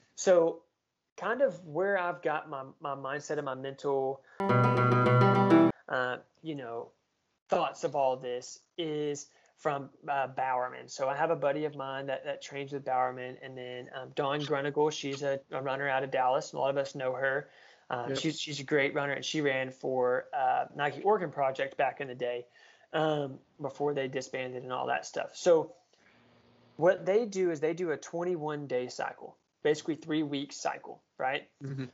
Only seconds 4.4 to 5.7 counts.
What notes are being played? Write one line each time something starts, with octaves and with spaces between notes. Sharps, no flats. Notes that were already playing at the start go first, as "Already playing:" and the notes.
Already playing: G3
B2
B3
B2
B2
B2
G3
G3
E3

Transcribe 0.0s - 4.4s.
so kind of where I've got my my mindset and my mental,